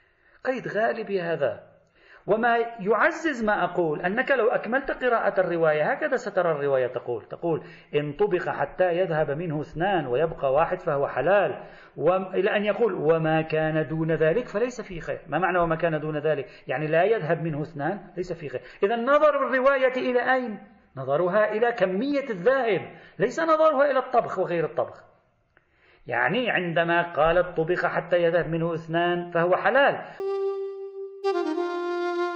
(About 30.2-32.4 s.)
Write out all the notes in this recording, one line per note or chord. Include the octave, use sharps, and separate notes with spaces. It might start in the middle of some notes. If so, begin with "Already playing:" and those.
Already playing: G4
G4
F4
D#4
F4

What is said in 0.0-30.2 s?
قيد غالب هذا. وما يعزز ما أقول أنك لو أكملت قراءة الرواية هكذا سترى الرواية تقول. تقول إن طبخ حتى يذهب منه اثنان ويبقى واحد فهو حلال. إلى أن يقول وما كان دون ذلك فليس فيه خير. ما معنى وما كان دون ذلك؟ يعني لا يذهب منه اثنان ليس فيه خير. إذا نظر الرواية إلى أين؟ نظرها إلى كمية الذاهب ليس نظرها إلى الطبخ وغير الطبخ. يعني عندما قالت طبخ حتى يذهب منه اثنان فهو حلال